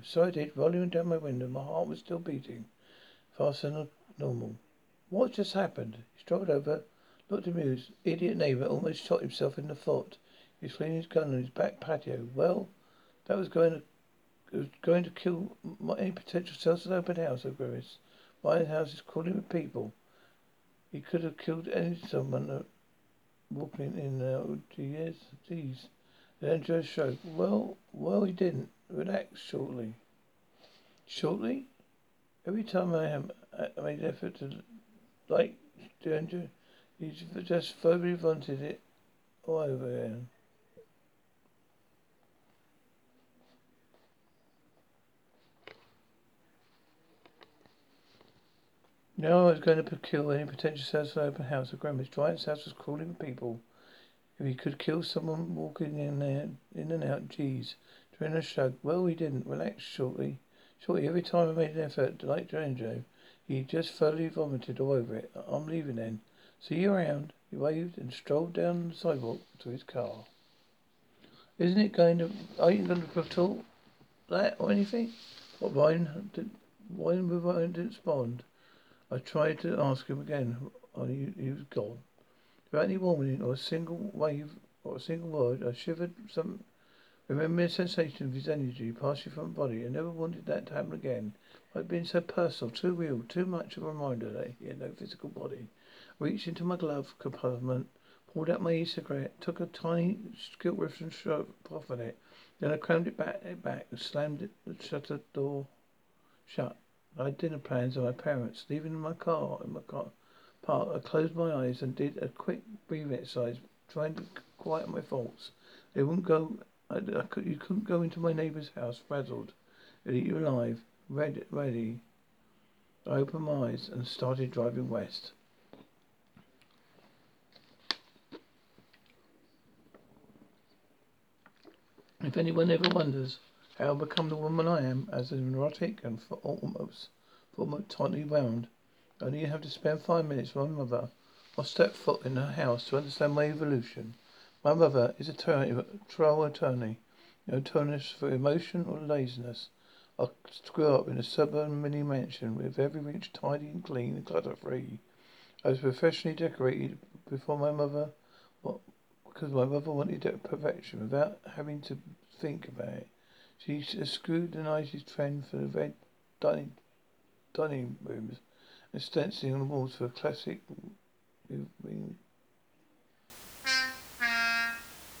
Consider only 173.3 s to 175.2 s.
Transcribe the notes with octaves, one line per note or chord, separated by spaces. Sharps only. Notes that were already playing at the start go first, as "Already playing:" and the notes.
C4
A#3